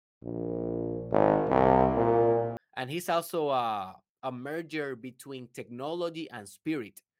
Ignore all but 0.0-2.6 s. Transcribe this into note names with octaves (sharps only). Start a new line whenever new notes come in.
A#1
G#1
C2
A#2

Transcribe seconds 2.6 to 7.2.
and he's also a, a merger between technology and spirit.